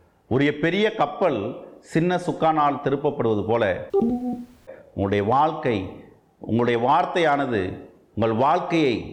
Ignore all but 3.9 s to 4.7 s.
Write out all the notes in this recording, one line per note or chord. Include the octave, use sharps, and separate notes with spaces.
G4
A#3
B3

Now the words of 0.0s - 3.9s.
உரிய பெரிய கப்பல் சின்ன சுக்கானால் திருப்பப்படுவது போல